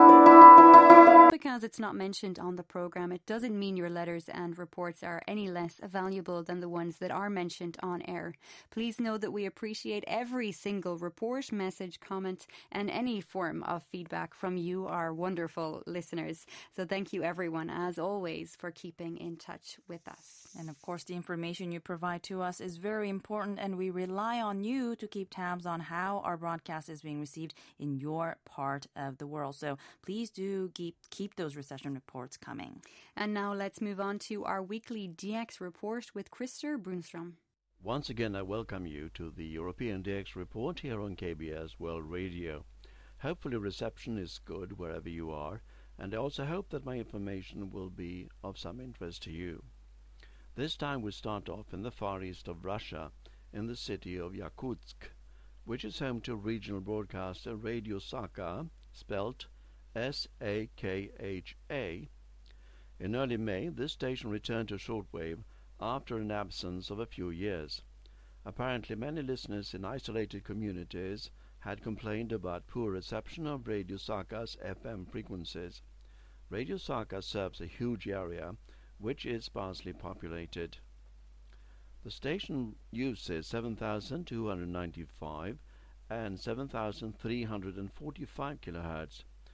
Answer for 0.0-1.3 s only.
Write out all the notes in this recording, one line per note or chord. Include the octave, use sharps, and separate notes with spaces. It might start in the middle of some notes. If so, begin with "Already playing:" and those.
Already playing: B3 D4 E4
D5
E4
E4
E4
E4
E4
F5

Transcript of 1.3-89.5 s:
because it's not mentioned on the program, it doesn't mean your letters and reports are any less valuable than the ones that are mentioned on air. Please know that we appreciate every single report, message, comment, and any form of feedback from you, our wonderful listeners. So thank everyone, as always, for keeping in touch with us. And of course, the information you provide to us is very important, and we rely on you to keep tabs on how our broadcast is being received in your part of the world. So please do keep, keep those recession reports coming. And now let's move on to our weekly DX report with Christer Brunstrom. Once again, I welcome you to the European DX report here on KBS World Radio. Hopefully, reception is good wherever you are and I also hope that my information will be of some interest to you. This time we start off in the far east of Russia, in the city of Yakutsk, which is home to regional broadcaster Radio Sakha, spelt S-A-K-H-A. In early May, this station returned to shortwave after an absence of a few years. Apparently, many listeners in isolated communities had complained about poor reception of Radio Sakha's FM frequencies. Radio Sakha serves a huge area which is sparsely populated. The station uses 7,295 and 7,345 kHz.